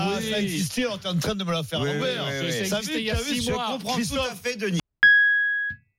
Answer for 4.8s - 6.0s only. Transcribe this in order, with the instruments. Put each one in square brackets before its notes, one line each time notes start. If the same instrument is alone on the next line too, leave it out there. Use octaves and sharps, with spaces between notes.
[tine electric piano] G#6